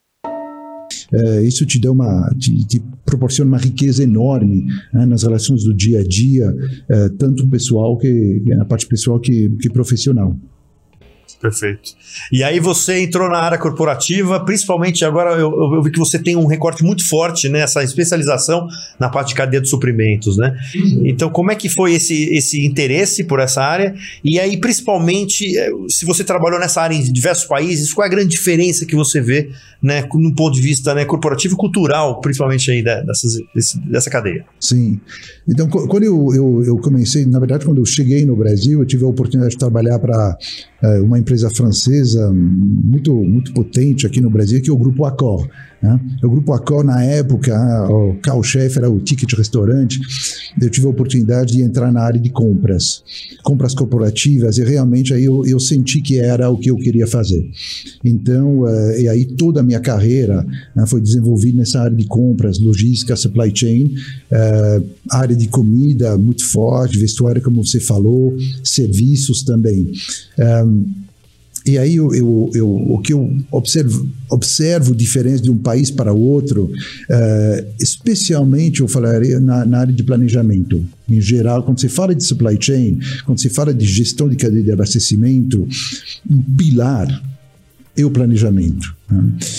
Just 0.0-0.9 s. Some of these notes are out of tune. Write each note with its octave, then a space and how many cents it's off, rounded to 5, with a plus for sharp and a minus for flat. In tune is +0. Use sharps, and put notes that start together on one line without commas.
D4 +0 E5 +0 A#5 -15